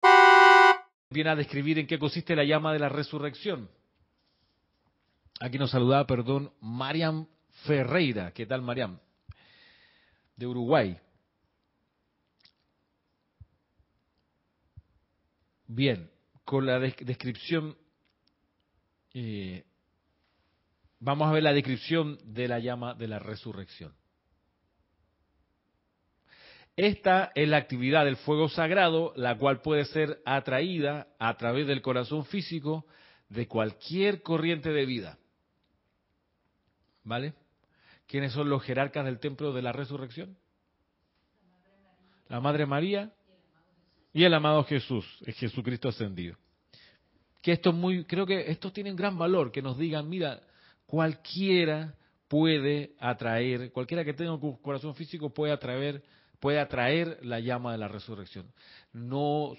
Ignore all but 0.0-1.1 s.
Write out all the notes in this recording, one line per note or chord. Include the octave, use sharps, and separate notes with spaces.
F#4 G4 F#5 B5 C6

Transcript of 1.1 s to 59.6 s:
viene a describir en qué consiste la llama de la resurrección. Aquí nos saludaba, perdón, Mariam Ferreira. ¿Qué tal, Mariam? De Uruguay. Bien, con la des- descripción, eh, vamos a ver la descripción de la llama de la resurrección. Esta es la actividad del fuego sagrado, la cual puede ser atraída a través del corazón físico de cualquier corriente de vida. ¿Vale? ¿Quiénes son los jerarcas del templo de la resurrección? La Madre María y el amado Jesús, es Jesucristo ascendido. Que esto es muy, creo que estos tienen gran valor, que nos digan, mira, cualquiera puede atraer, cualquiera que tenga un corazón físico puede atraer puede atraer la llama de la resurrección. No